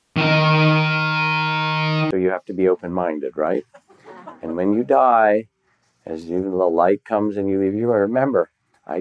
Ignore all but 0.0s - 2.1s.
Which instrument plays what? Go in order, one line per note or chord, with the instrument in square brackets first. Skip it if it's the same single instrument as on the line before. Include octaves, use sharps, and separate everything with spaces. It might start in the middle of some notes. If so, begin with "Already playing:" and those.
[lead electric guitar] D#3 D#4